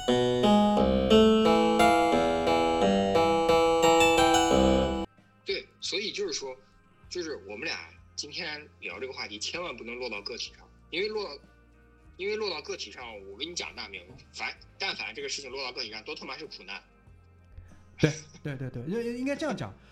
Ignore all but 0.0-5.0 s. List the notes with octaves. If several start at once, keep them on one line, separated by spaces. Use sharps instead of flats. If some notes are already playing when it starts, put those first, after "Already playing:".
Already playing: F#5
B2
G#3
C2
A3
E3
E3 F5
E2
E3
G2
E3
E3
E3 A#5
A5
E3 G5
F#5
C2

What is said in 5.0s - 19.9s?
对，所以就是说，就是我们俩今天聊这个话题，千万不能落到个体上，因为落到，因为落到个体上，我跟你讲大明，凡但凡这个事情落到个体上，都他妈是苦难。对对对对，应应该这样讲，